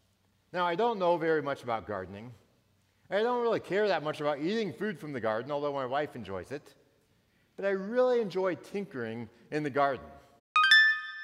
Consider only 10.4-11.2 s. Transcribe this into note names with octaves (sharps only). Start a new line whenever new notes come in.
D#6
G6
A6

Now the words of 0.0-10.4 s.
Now, I don't know very much about gardening. I don't really care that much about eating food from the garden, although my wife enjoys it. But I really enjoy tinkering in the garden.